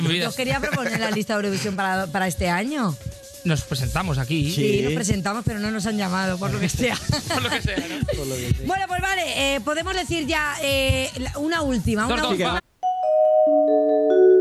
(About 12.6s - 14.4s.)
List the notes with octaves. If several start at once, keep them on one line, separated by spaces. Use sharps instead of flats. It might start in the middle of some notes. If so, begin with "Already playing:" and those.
F#5
D#5
F#5
D4
A4
A4
F#4